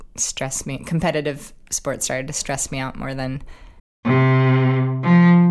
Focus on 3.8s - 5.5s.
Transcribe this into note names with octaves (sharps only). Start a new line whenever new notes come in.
C3
F3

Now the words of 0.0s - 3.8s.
stress me. Competitive sports started to stress me out more than